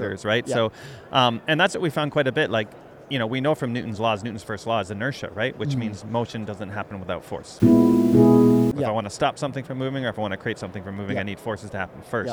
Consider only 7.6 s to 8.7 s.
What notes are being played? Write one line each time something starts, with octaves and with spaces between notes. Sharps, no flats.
A#2 G#3 B3 E4
B2 G#3 B3 E4 G#4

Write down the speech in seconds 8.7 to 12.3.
If. Yeah. I want to stop something from moving or if I want to create something from moving, Yeah. I need forces to happen first.